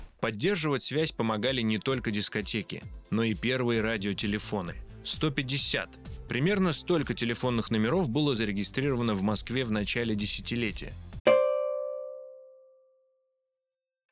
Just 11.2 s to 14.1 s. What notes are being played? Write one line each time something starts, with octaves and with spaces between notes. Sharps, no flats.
C5 D5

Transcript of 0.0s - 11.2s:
Поддерживать связь помогали не только дискотеки, но и первые радиотелефоны. 150. Примерно столько телефонных номеров было зарегистрировано в Москве в начале десятилетия.